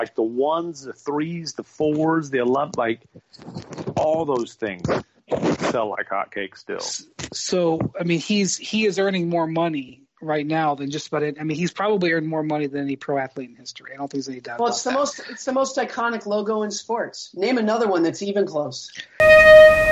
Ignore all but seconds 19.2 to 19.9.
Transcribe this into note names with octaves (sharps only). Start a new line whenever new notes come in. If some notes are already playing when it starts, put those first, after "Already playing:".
Already playing: D#5